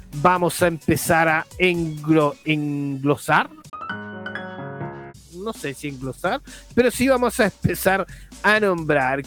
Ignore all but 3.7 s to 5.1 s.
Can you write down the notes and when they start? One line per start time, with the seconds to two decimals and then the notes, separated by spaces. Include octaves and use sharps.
3.73 D#6
3.81 E6
3.89 G#2 F#6
4.12 F#3
4.26 F#6
4.35 F#3 G#6
4.58 C#3
4.81 C#2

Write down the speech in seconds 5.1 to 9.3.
no sé si englosar, pero sí vamos a empezar a nombrar.